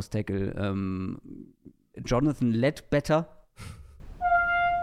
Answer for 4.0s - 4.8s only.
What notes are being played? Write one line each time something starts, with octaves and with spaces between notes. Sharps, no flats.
F5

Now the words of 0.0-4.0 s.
Tackle, ähm, Jonathan Ledbetter,